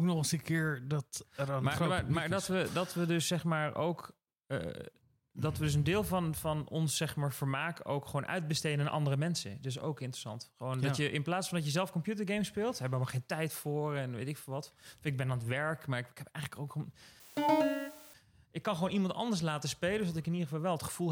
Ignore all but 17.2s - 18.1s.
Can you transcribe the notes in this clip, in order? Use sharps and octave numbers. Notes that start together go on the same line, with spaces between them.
D4
D#4
C#4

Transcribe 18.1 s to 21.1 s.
Ik kan gewoon iemand anders laten spelen, zodat ik in ieder geval wel het gevoel